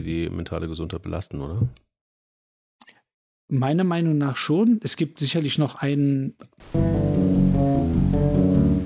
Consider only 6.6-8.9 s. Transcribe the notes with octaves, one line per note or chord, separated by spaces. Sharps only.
G1 E3
D3
F#2
F#1
C#3
E2
F#1
D3
F#2
D2